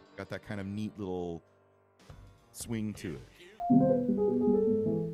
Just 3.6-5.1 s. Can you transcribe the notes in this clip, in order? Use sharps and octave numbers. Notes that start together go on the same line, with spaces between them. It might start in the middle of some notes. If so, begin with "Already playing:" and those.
Already playing: F5
C3 D#3 G3
C5
B2 B4
G3
G#4
B2 G4
G#4
G3
A4
G#2
E3 G#3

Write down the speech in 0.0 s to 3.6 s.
got that kind of neat little swing to